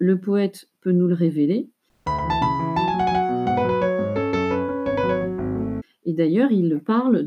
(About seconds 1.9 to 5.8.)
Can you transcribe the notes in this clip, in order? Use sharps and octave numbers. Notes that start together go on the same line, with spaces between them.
D2 B5
B5
E3
A5
C#3 B5
E3
F#3 A5
G#5
F#3
F#5
G#5
F#3 F#5
B2
G#2 F#5
B4
F#3
B4
F#3 C#5
G#2
C#4 A4
F#2 A4
C#4 B4
C#4
G#1 C#5
B4
F#3
C#5
F#3
G#1
A3